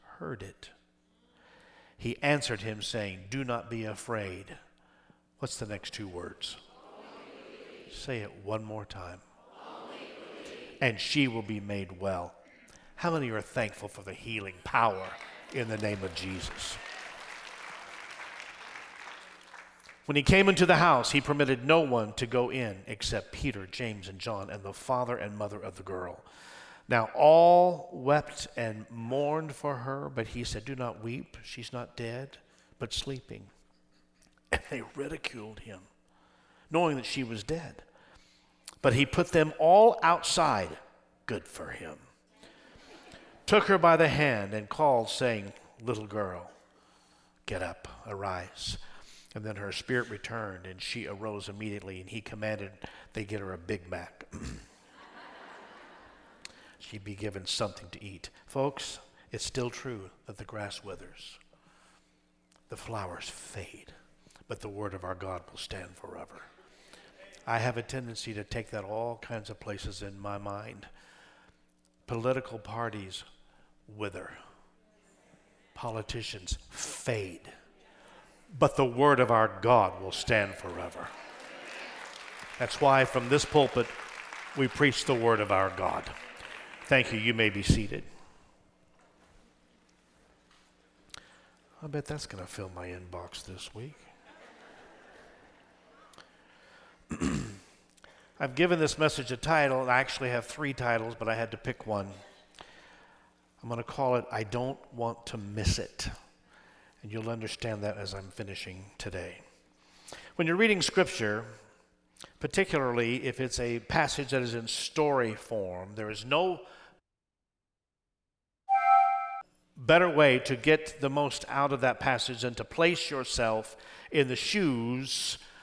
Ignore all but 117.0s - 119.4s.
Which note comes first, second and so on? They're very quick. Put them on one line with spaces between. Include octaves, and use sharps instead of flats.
G5 F5 E6